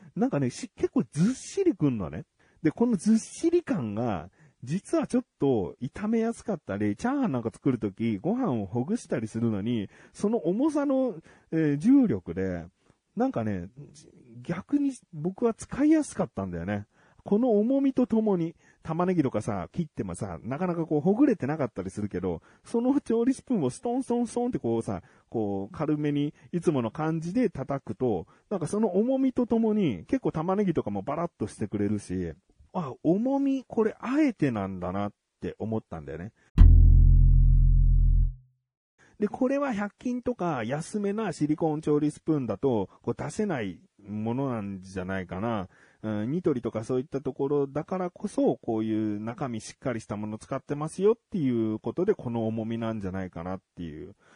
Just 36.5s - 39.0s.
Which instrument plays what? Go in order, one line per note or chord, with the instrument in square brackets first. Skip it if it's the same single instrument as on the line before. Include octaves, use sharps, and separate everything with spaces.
[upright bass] E1 C3